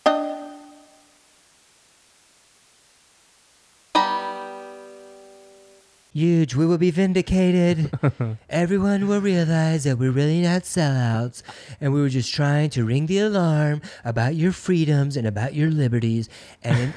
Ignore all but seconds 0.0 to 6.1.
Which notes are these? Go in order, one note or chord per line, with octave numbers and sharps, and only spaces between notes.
D4 D#5 G5
G3 B3 G4 A#5